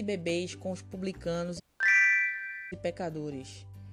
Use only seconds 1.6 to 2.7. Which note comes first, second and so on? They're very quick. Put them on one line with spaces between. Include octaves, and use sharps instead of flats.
G6 A6 B6 D7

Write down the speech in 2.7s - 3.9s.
e pecadores?